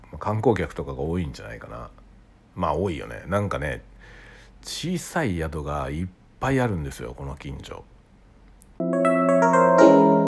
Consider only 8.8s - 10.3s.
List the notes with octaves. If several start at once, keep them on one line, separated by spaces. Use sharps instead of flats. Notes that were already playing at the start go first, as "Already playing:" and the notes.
Already playing: F3 C4 E4 E5
C#5
E5
C#5
A#4
C5
E3 G#3 C#4 E4 A#4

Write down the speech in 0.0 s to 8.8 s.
観光客とかが多いんじゃないかな。まあ多いよね。なんかね小さい宿がいっぱいあるんですよこの近所。